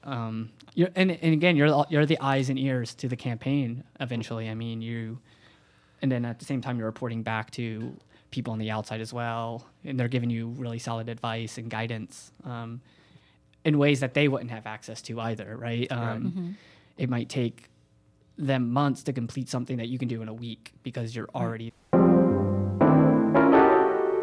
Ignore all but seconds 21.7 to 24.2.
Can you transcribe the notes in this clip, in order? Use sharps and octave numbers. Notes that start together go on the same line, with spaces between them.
F3 G3 G#3 C4
G2
D#3 A3 B3 C4 D4 E4
C#4 E4 F4 A#4
F#4 G4 A4 D#5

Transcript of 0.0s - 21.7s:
Um, you're, and and again, you're the- you're the eyes and ears to the campaign. Eventually, I mean you and then at the same time you're reporting back to people on the outside as well and they're giving you really solid advice and guidance um, in ways that they wouldn't have access to either right, um, it might take them months to complete something that you can do in a week because you're already